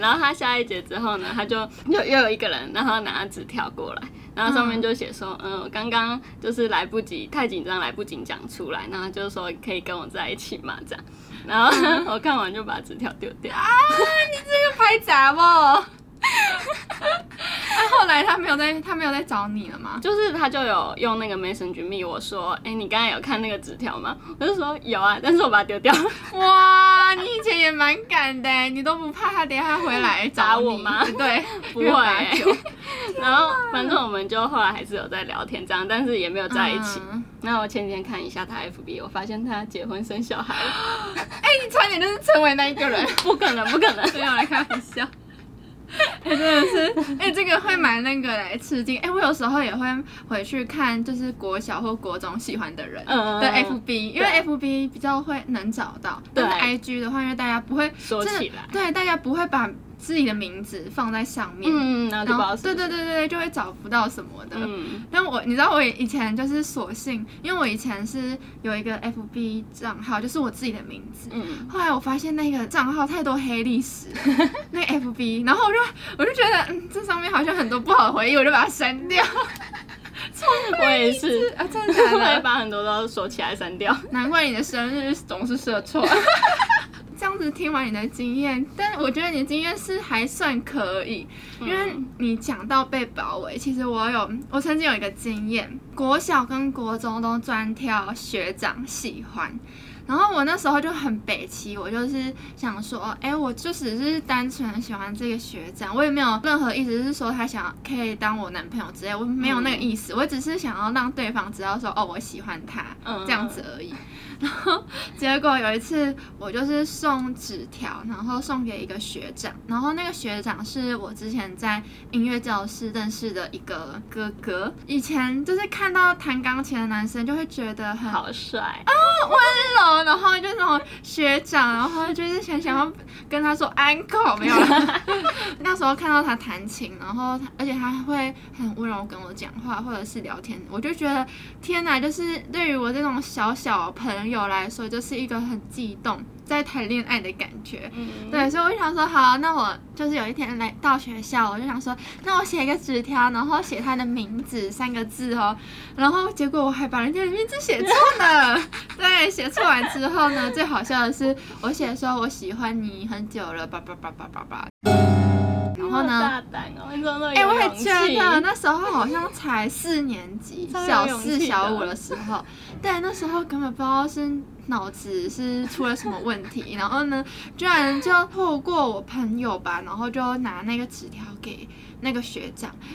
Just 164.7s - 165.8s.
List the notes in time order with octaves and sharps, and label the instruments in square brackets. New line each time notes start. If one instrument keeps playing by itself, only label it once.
[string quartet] G2 [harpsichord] C3 G#3 F#4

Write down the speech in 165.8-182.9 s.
然后呢？大胆哦！你怎么哎，我也觉得那时候好像才四年级，小四小五的时候。对，那时候根本不知道是脑子是出了什么问题，然后呢，居然就透过我朋友吧，然后就拿那个纸条给那个学长，